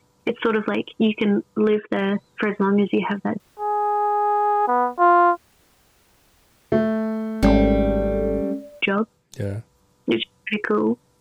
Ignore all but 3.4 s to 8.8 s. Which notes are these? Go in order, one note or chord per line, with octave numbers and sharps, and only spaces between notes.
G#4
B3
F4
A3
G#1 G3 G#3 C#4 A4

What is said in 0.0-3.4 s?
it's sort of like you can live there for as long as you have that